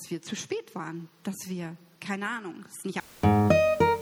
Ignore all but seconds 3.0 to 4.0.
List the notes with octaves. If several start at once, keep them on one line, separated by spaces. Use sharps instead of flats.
G#2
D#5
A#4